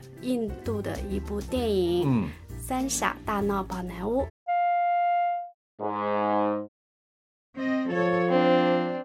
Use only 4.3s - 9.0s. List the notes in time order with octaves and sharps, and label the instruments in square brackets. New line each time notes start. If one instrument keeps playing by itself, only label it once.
[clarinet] F5
[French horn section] G#2
[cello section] C4 D#5
[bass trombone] F3 [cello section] A4 C#5
[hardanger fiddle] C4 [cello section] D4